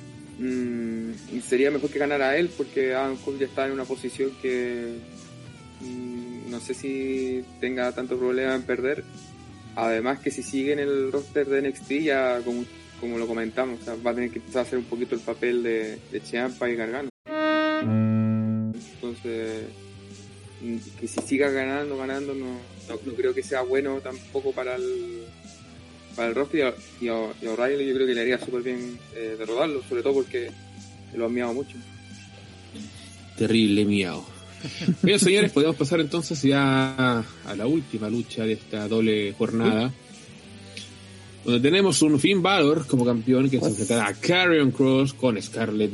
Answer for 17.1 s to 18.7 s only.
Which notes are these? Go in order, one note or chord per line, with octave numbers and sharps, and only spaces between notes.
D#4
A2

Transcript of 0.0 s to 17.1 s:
mm, sería mejor que ganara él porque Adam Cole ya está en una posición que mm, no sé si tenga tanto problema en perder. Además que si sigue en el roster de NXT ya como, como lo comentamos, va a tener que a hacer un poquito el papel de, de Ciampa y Gargano.